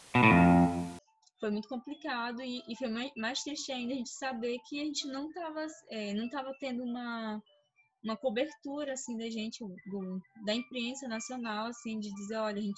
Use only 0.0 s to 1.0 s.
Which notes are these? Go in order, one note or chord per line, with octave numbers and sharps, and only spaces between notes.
B2
A2
F2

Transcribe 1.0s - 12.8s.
foi muito complicado e, e, foi mais, mais triste ainda a gente saber que a gente não estava é, não tava tendo uma, uma cobertura assim da gente do, da imprensa nacional assim de dizer olha a gente